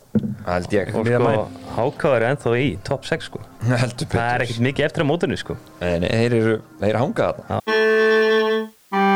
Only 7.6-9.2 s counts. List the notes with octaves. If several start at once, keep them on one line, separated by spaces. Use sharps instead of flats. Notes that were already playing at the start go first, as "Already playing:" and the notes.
A3
G3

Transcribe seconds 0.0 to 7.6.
held ég. Og sko, maí. Háká er ennþá í top 6 sko. heldur það er ekkert mikið eftir á mótunni sko. Nei, nei, þeir eru, þeir eru hangað þarna.